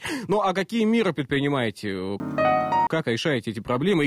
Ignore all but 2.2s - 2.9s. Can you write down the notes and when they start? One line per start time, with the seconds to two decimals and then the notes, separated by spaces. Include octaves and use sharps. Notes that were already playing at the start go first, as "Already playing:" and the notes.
Already playing: F#2 D3 A3 C4 D#4
2.38 D#5
2.45 F#5
2.72 A#5